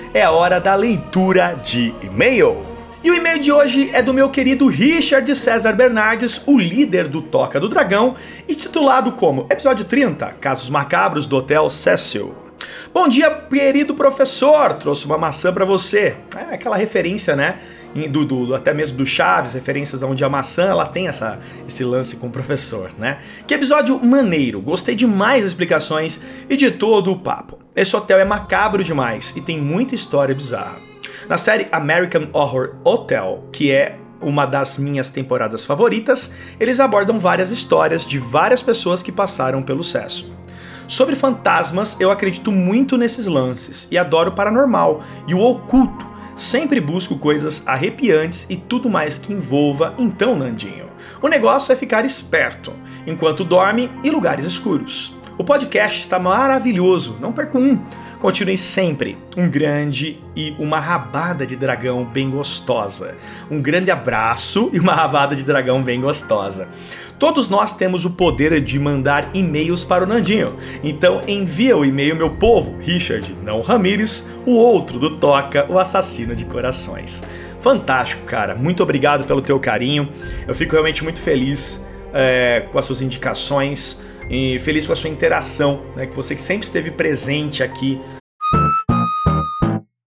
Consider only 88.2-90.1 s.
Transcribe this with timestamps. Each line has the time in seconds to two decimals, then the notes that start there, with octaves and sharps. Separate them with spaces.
88.42 D#6
88.53 D2 D3 F3 A3 E6
88.89 A#2 F3 A#3 D#6
89.26 D#2 D#3 G3
89.62 A2 E3 G#3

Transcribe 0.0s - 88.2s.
é a hora da leitura de e-mail. E o e-mail de hoje é do meu querido Richard César Bernardes, o líder do Toca do Dragão, e titulado como Episódio 30, Casos Macabros do Hotel Cecil. Bom dia, querido professor! Trouxe uma maçã para você. É aquela referência, né? Do, do, até mesmo do Chaves, referências onde a maçã ela tem essa, esse lance com o professor, né? Que episódio maneiro, gostei demais das explicações e de todo o papo. Esse hotel é macabro demais e tem muita história bizarra. Na série American Horror Hotel, que é uma das minhas temporadas favoritas, eles abordam várias histórias de várias pessoas que passaram pelo sucesso. Sobre fantasmas, eu acredito muito nesses lances e adoro o paranormal e o oculto, Sempre busco coisas arrepiantes e tudo mais que envolva, então, Nandinho. O negócio é ficar esperto, enquanto dorme em lugares escuros. O podcast está maravilhoso, não perco um. Continue sempre um grande e uma rabada de dragão bem gostosa. Um grande abraço e uma rabada de dragão bem gostosa. Todos nós temos o poder de mandar e-mails para o Nandinho. Então envia o e-mail, meu povo, Richard, não Ramires, o outro do Toca, o assassino de corações. Fantástico, cara. Muito obrigado pelo teu carinho. Eu fico realmente muito feliz é, com as suas indicações e feliz com a sua interação, né? Que você que sempre esteve presente aqui